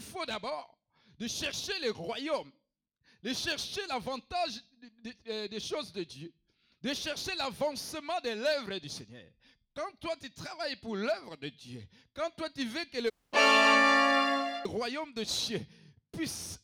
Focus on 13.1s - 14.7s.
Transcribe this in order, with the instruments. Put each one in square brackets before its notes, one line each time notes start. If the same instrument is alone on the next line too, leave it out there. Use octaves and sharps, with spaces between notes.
[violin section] A3 F6 [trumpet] C#4 [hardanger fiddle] D5
[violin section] F5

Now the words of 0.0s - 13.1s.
faut d'abord de chercher le royaume, de chercher l'avantage euh, des choses de Dieu, de chercher l'avancement de l'œuvre du Seigneur. Quand toi tu travailles pour l'œuvre de Dieu, quand toi tu veux que le